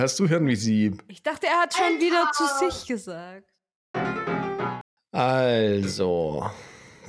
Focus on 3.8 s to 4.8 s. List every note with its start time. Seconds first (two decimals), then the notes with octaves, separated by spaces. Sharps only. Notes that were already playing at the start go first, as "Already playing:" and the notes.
3.94 C#2 C3 F3 F#4
4.05 F4
4.16 A4
4.27 C#2 C3 F3 G#4
4.43 G4
4.59 B2 F#3 G#4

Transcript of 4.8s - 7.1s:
Also,